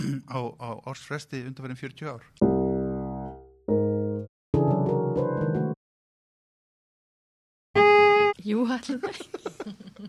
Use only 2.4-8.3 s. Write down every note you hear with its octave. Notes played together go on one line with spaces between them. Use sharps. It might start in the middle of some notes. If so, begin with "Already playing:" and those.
C2
G#2 A#4
C#3 E3 D4 E4 G#4 A4
C3 F#3
F#4 A#4
D4 B4 C5
D#3 G#3
A3 F#4
G#4